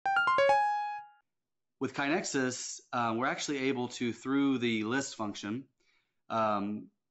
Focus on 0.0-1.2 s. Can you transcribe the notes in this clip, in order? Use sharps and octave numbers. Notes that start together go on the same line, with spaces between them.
G5
F6
C6
C#5
G#5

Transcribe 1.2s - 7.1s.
With KaiNexus, um, we're actually able to, through the list function, um,